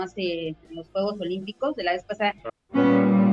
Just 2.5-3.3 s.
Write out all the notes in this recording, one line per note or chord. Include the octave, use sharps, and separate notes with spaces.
A#2 G3 B3 C#4